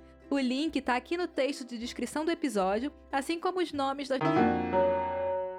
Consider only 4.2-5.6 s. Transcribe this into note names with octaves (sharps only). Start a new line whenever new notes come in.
D#3 E4
F2 A#3 D4 F#4
F#3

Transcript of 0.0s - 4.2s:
O link está aqui no texto de descrição do episódio, assim como os nomes das